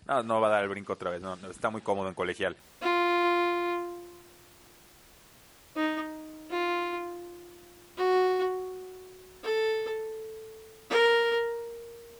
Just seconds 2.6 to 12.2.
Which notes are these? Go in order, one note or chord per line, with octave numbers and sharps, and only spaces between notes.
F4
D#4
F4
F#4
A4
A#4